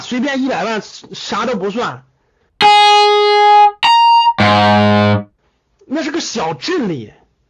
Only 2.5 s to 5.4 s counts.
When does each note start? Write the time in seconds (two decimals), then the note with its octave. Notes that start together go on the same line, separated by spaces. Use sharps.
2.62 G#4
3.84 A#5
4.40 G#2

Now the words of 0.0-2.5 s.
随便一百万啥都不算。